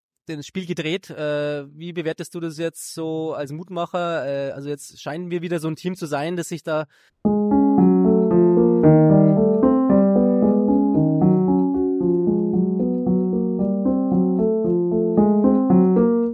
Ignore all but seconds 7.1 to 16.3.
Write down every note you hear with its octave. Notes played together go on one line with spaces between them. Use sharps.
G#3
C#4
F#3
A3
F3
A#3
D#3
G3
A3
C4
G3
B3
G#3
C#4
D#3
F#3
C#4
F#4
F3
G#3
F#3
B3
F#3
A#3
G3
C4
F#3
A3
F3
A3
G#3
C4
F#3
A#3